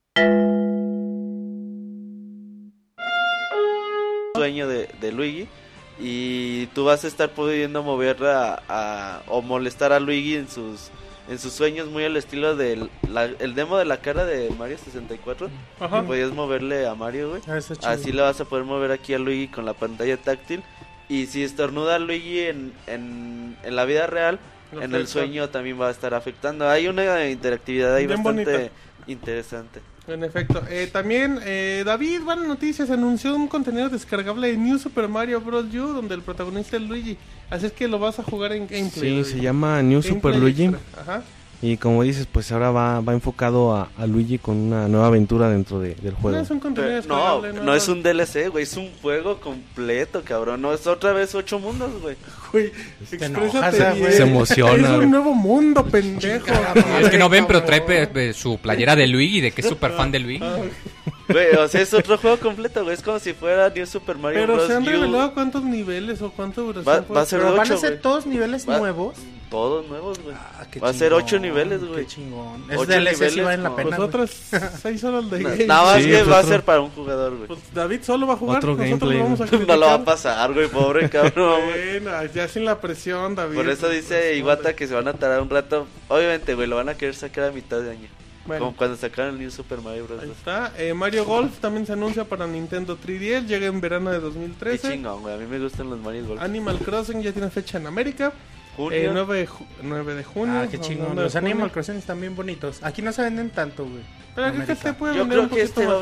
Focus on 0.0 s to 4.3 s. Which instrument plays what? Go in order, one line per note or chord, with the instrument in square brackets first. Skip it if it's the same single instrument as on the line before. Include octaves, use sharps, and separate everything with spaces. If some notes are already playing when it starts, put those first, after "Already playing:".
[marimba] G#3 F4 B4 E5 A6 A#6
[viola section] F5
G#4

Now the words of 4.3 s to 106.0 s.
sueño de, de Luigi. Y tú vas a estar pudiendo mover a, a- o molestar a Luigi en sus en sus sueños, muy al estilo del la- el demo de la cara de Mario 64. Ajá. Que podías moverle a Mario, güey. Ah. Así le vas a poder mover aquí a Luigi con la pantalla táctil. Y si estornuda a Luigi en, en, en la vida real, Lo en el sueño también va a estar afectando. Hay una interactividad ahí Bien bastante bonita. interesante. En efecto. Eh, también, eh, David, buenas noticias. Anunció un contenido descargable de New Super Mario Bros. U, donde el protagonista es Luigi. Así es que lo vas a jugar en gameplay. Sí, David. se llama New Super Luigi. extra. Ajá. Y como dices, pues ahora va, va enfocado a, a Luigi con una nueva aventura dentro de- del No juego. es un contenido Pero no, descargable. no es un DLC, güey. Es un juego completo, cabrón. No es otra vez ocho mundos, güey. Güey, Te enojas, exprésate ah, bien. güey. Se emociona, Es un nuevo mundo, pendejo. Es que no ven, pero trae pe- pe- su playera de Luigi, de que es súper fan de Luigi. Güey, o sea, es otro juego completo, güey. Es como si fuera New Super Mario Pero Bros. se han U. revelado cuántos niveles o cuánta duración Va- puede va a ser Pero van a ser güey. todos niveles Va- nuevos. Todos nuevos, güey. Ah, qué Va a ser chingón, ocho niveles, güey. Qué chingón. Es Ocho DLC sí niveles vale la pena. Nosotros seis horas de game. Nada más Sí, que va a ser para un jugador, güey. Pues David solo va a jugar. Otro Nosotros gameplay, lo vamos a No lo va a pasar, güey, pobre cabrón, güey. Bueno, ya sin la presión, David. Por eso dice Iwata que se van a tardar un rato. Obviamente, güey, lo van a querer sacar a mitad de año. Bueno. Como cuando sacaron el New Super Mario Bros. Ahí está. Eh, Mario Golf también se anuncia para Nintendo 3DS. Llega en verano de Qué 2013. chingón, güey. A mí me gustan los Mario Golf. Animal Crossing ya tiene fecha en América. Junio. Eh, 9, de ju- 9 de junio. Ah, qué chingón. Los Animal. Crossing están bien bonitos. Aquí no se venden tanto, güey. Pero creo que este puede Yo vender un creo que este va a más.